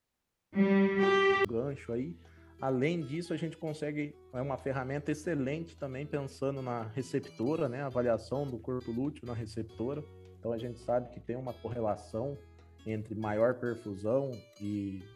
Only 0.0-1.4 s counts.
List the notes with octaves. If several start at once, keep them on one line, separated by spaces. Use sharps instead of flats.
G3
G4